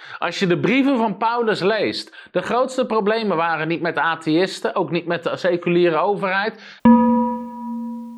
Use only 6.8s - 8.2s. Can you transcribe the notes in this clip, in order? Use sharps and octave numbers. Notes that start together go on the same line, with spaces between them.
A#3